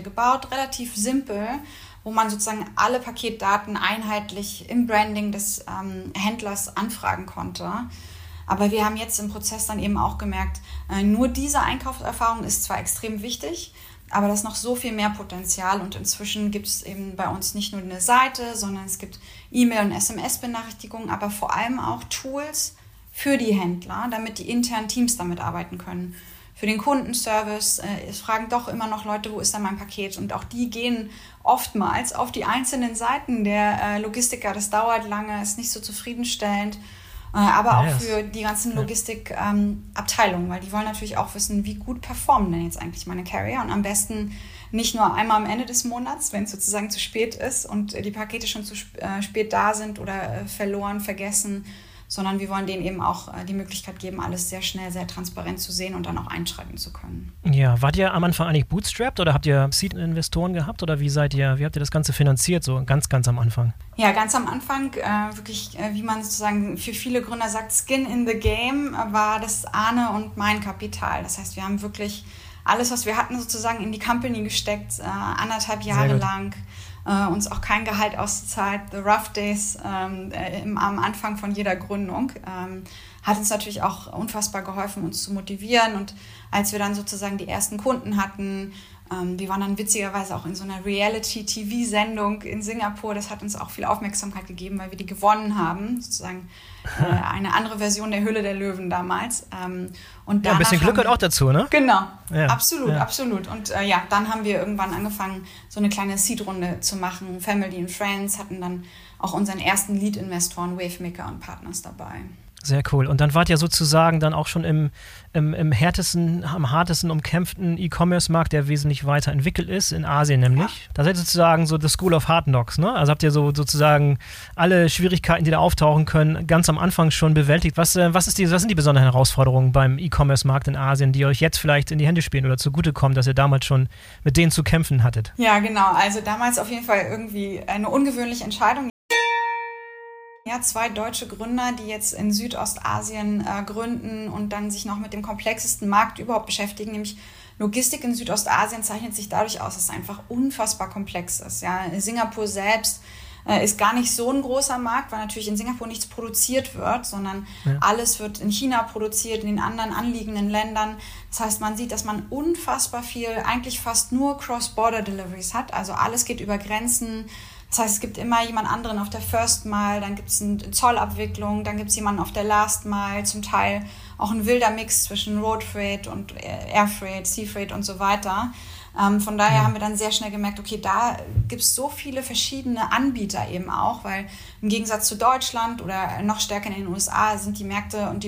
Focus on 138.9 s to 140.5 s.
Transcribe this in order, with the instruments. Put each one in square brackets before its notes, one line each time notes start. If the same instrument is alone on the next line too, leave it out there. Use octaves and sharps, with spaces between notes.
[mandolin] A#4 A5